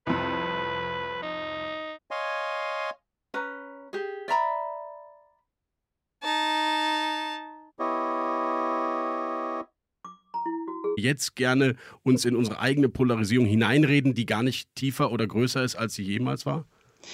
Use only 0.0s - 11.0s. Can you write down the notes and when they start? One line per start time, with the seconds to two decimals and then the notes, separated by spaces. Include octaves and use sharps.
0.07 C2 F2 B4
1.22 D#4
2.11 C#5 D#5 F5 G#5 C6
3.34 C#4 B4 A#5
3.93 G4 G#4
4.28 D5 E5 A#5 B5
6.23 D#4 A5
7.79 B3 E4 G4 C#5 D#5
10.05 D6
10.34 A#5
10.46 E4
10.68 F#4
10.84 G#4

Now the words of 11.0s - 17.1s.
jetzt jetzt gerne uns in unsere eigene Polarisierung hineinreden, die gar nicht tiefer oder größer ist, als sie jemals war?